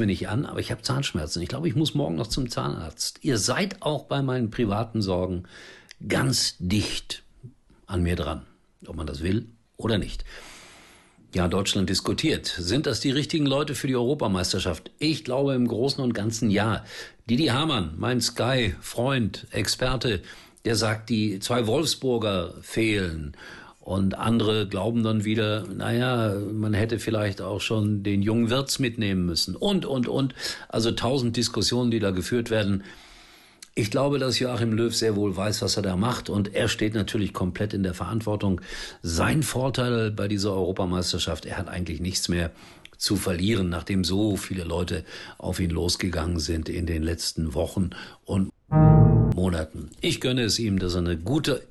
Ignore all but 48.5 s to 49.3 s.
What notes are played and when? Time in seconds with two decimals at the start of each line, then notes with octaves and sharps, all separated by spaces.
48.73 A#1 A2 D#3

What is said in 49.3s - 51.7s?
Monaten. Ich gönne es ihm, dass er eine gute